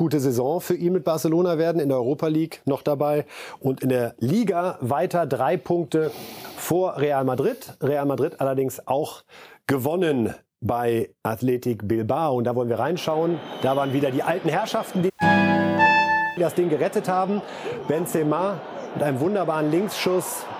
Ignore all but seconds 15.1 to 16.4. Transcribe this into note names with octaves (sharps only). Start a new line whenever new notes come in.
G#2 E3 G3 B3 E4 G#5
A5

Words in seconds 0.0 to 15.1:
gute Saison für ihn mit Barcelona werden, in der Europa League noch dabei und in der Liga weiter drei Punkte vor Real Madrid. Real Madrid allerdings auch gewonnen bei Athletic Bilbao. Und da wollen wir reinschauen. Da waren wieder die alten Herrschaften, die